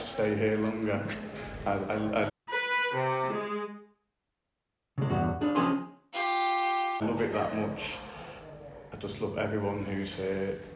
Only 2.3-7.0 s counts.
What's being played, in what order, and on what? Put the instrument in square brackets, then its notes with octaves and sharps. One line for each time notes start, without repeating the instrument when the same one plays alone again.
[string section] B4
C3
G#3
[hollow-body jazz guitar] C#3 G#3
E2 G2 F#4
D4 G#4
F3 C#4 G#4 G#5 C6
[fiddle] F4 G4